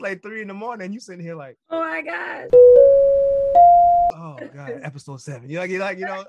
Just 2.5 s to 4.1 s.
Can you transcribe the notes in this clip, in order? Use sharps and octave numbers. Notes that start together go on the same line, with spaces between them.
B4
C#5
F5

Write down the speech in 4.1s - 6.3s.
oh god, episode seven. You like you like you know,